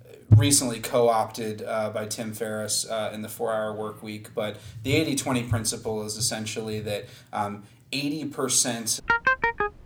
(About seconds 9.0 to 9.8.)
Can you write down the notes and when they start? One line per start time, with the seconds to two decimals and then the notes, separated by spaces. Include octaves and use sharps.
9.10 A#4
9.27 C5
9.44 A#4
9.60 G#4